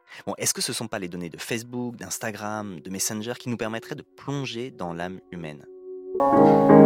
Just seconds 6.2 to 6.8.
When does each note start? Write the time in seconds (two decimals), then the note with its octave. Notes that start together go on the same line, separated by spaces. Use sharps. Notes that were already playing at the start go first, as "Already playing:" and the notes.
Already playing: C#3
6.32 D#3 G#3 C#4
6.69 D#3 G#3 C#4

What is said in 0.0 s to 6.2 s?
Bon, est-ce que ce sont pas les données de Facebook, d'Instagram, de Messenger qui nous permettraient de plonger dans l'âme humaine?